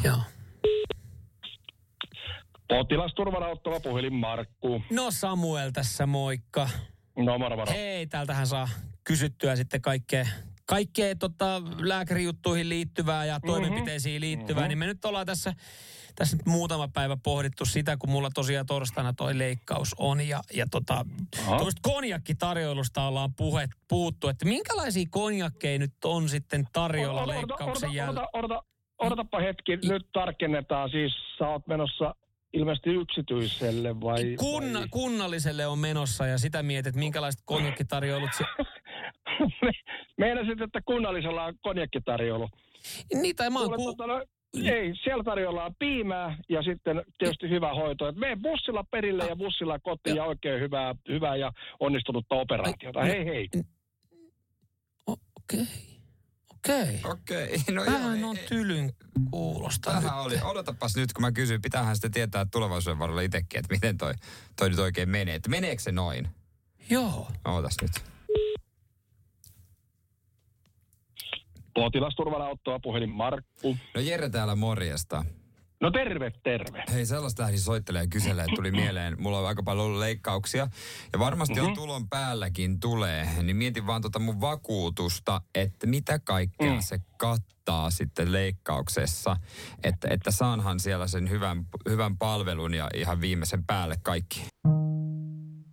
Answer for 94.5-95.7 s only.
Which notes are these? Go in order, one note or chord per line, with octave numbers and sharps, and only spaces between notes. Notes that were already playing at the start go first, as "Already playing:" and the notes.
D#3